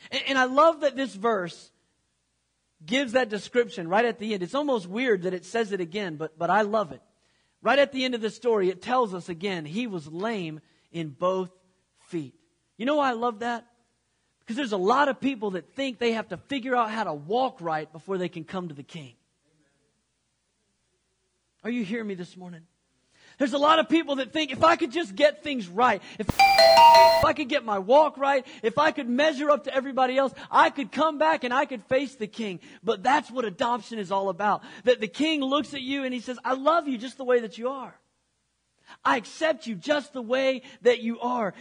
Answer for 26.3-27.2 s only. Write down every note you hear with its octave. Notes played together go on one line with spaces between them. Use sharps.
G5
E5
A#5
E5